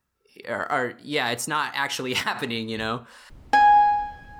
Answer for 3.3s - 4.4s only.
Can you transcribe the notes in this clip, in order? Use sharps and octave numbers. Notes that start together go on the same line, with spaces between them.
G#5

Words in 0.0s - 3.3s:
or, or yeah it's not actually happening you know